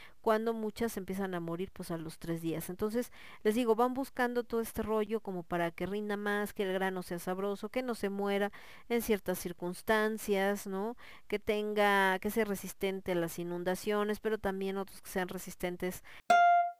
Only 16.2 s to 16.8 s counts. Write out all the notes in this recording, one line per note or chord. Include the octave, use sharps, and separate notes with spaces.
F5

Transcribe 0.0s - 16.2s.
cuando muchas empiezan a morir pues a los tres días. Entonces, les digo, van buscando todo este rollo como para que rinda más, que el grano sea sabroso, que no se muera en ciertas circunstancias, ¿no? Que tenga, que sea resistente a las inundaciones, pero también otros que sean resistentes